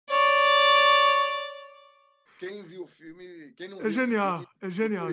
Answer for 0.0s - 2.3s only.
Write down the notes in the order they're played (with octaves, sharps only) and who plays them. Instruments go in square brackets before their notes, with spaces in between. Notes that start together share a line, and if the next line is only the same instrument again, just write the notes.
[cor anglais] C#5 [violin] D5